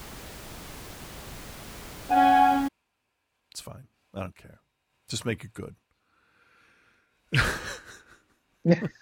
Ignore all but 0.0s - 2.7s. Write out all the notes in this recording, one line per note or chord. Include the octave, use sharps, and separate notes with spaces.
C#4 F#5 G#5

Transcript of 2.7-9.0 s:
it's fine. I don't care. Just make it good.